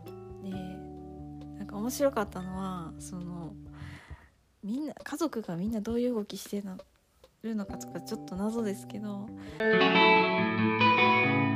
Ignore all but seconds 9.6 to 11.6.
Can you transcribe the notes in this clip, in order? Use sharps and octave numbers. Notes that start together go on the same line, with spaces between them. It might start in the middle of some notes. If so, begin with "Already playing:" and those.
Already playing: A3
F#3
C#4 F#4
F#3 E4 A4
F#3
A2
A2
A2 B4
A2 F#4 B4
C#3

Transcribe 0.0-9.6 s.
でなんか面白かったのはそのみんな家族がみんなどういう動きしてるのかとかちょっと謎ですけど